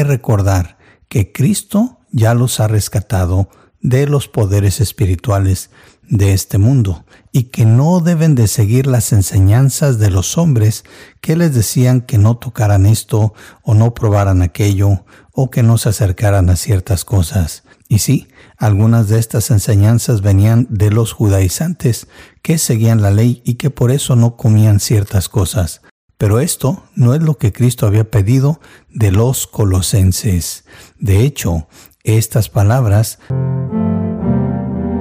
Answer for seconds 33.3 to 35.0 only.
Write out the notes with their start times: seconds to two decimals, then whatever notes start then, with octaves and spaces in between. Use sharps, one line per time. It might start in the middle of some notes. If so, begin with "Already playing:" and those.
Already playing: F2 C3
33.68 G2 F3 A3
34.19 E2 C3 G3 A#3
34.70 E2 G3 A#3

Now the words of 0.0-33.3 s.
recordar que Cristo ya los ha rescatado de los poderes espirituales de este mundo y que no deben de seguir las enseñanzas de los hombres que les decían que no tocaran esto o no probaran aquello o que no se acercaran a ciertas cosas. Y sí, algunas de estas enseñanzas venían de los judaizantes que seguían la ley y que por eso no comían ciertas cosas. Pero esto no es lo que Cristo había pedido de los colosenses. De hecho, estas palabras,